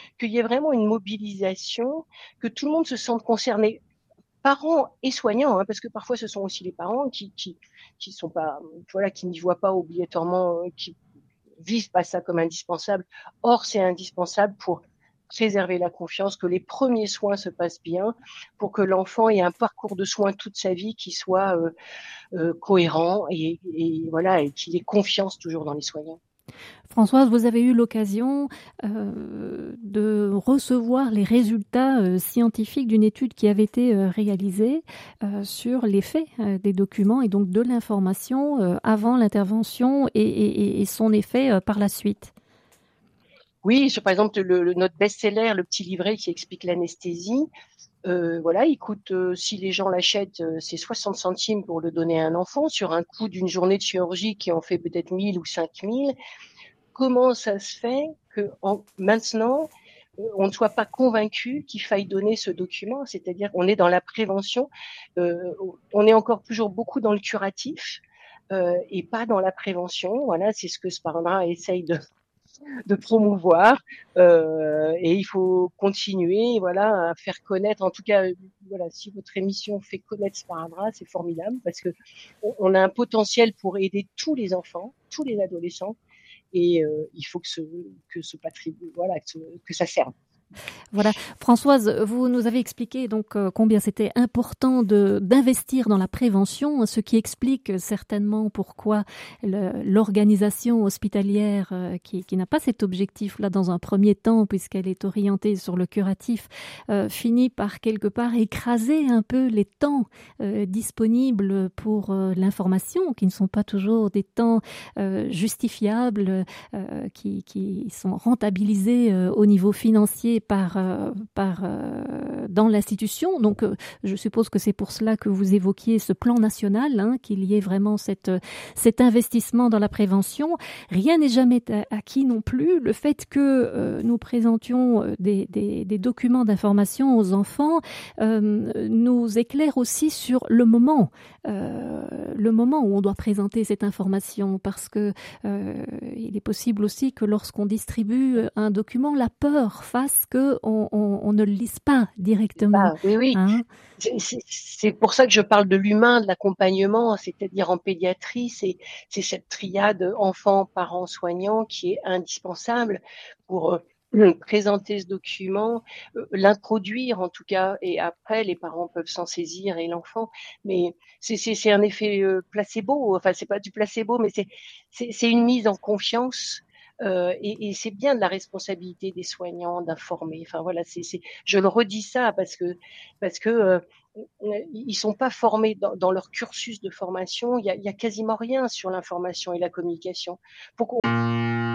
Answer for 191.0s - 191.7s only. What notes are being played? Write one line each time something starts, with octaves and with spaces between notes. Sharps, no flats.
A#2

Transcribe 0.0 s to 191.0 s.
qu'il y ait vraiment une mobilisation, que tout le monde se sente concerné, parents et soignants, hein, parce que parfois ce sont aussi les parents qui qui qui sont pas, voilà, qui n'y voient pas obligatoirement, euh, qui vivent pas ça comme indispensable. Or c'est indispensable pour préserver la confiance, que les premiers soins se passent bien pour que l'enfant ait un parcours de soins toute sa vie qui soit euh, euh, cohérent et, voilà et qu'il ait confiance toujours dans les soignants. Françoise, vous avez eu l'occasion euh, de recevoir les résultats scientifiques d'une étude qui avait été réalisée sur l'effet des documents et donc de l'information avant l'intervention et, son effet par la suite. Oui, sur, par exemple, le, le, notre best-seller, le petit livret qui explique l'anesthésie, euh, voilà, il coûte, euh, si les gens l'achètent, euh, c'est 60 centimes pour le donner à un enfant sur un coût d'une journée de chirurgie qui en fait peut-être 1000 ou 5000. Comment ça se fait que en, maintenant, euh, on ne soit pas convaincu qu'il faille donner ce document? C'est-à-dire qu'on est dans la prévention, euh, on est encore toujours beaucoup dans le curatif et pas dans la prévention. Voilà, c'est ce que Sparandra essaye de, de promouvoir euh, et il faut continuer voilà à faire connaître en tout cas voilà si votre émission fait connaître Sparadrap c'est formidable parce que on a un potentiel pour aider tous les enfants tous les adolescents et euh, il faut que ce que ce patrimoine voilà que ça serve voilà, Françoise, vous nous avez expliqué donc euh, combien c'était important de d'investir dans la prévention, ce qui explique certainement pourquoi l'organisation hospitalière euh, qui, qui n'a pas cet objectif là dans un premier temps puisqu'elle est orientée sur le curatif euh, finit par quelque part écraser un peu les temps disponibles pour l'information qui ne sont pas toujours des temps justifiables qui, qui sont rentabilisés au niveau financier par, euh, euh, dans l'institution. Donc, euh, je suppose que c'est pour cela que vous évoquiez ce plan national, hein, qu'il y ait vraiment cet investissement dans la prévention. Rien n'est jamais acquis non plus. Le fait que nous présentions des, documents d'information aux enfants nous éclaire aussi sur le moment, le moment où on doit présenter cette information, parce que il est possible aussi que lorsqu'on distribue un document, la peur fasse que on, on, on ne le lise pas directement. Ah, oui, oui. Hein c'est pour ça que je parle de l'humain, de l'accompagnement, c'est-à-dire en pédiatrie, c'est cette triade enfant, parents, soignants qui est indispensable pour euh, présenter ce document, euh, l'introduire en tout cas, et après les parents peuvent s'en saisir et l'enfant. Mais c'est un effet euh, placebo, enfin c'est pas du placebo, mais c'est une mise en confiance euh, et, et c'est bien de la responsabilité des soignants d'informer. Enfin voilà, c'est, je le redis ça parce que parce que euh, ils sont pas formés dans, leur cursus de formation. Il y a, y a quasiment rien sur l'information et la communication. Pourquoi